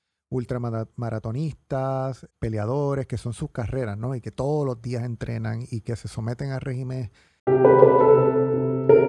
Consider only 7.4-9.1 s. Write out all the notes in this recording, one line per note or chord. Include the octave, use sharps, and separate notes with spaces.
C3 G4
B4
C3 B4
A4
C3
C3
C3 A#4